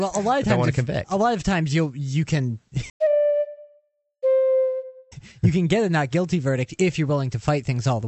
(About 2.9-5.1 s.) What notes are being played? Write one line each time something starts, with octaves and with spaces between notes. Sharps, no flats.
D#5
D5
C5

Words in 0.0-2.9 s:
Well, a lot of times, want to convict. a lot of times you you can